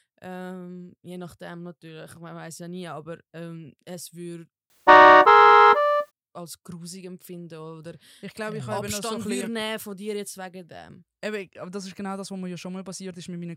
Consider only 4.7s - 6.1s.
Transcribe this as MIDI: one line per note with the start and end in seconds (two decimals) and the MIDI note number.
4.88 5.21 63
4.88 5.21 66
4.88 5.21 74
4.88 5.21 78
4.88 5.21 82
5.26 5.72 68
5.26 5.72 70
5.26 5.72 84
5.26 5.72 88
5.75 6.00 74